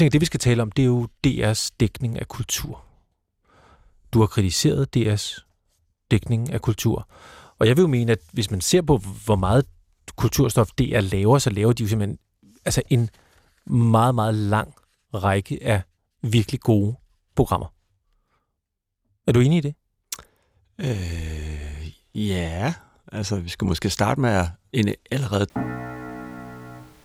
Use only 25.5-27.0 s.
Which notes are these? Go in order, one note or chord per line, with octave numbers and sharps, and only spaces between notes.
B1